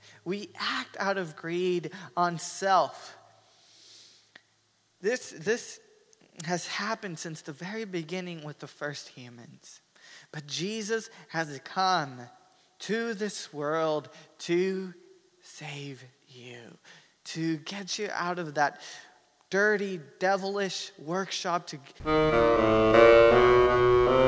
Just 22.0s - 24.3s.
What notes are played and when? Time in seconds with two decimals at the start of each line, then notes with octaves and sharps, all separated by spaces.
22.06 D#3
22.31 A#2
22.56 A2
22.93 A#2
23.31 B2
23.68 B2
24.07 C3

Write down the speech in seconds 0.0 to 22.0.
We act out of greed on self. This, this has happened since the very beginning with the first humans. But Jesus has come to this world to save you, to get you out of that dirty, devilish workshop, to